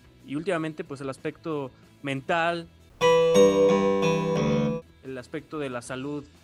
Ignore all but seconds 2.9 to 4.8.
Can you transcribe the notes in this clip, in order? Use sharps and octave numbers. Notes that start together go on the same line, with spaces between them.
E3 B5
G2 A#5
G2
E3
D2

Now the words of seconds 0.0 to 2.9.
Y últimamente, pues el aspecto mental,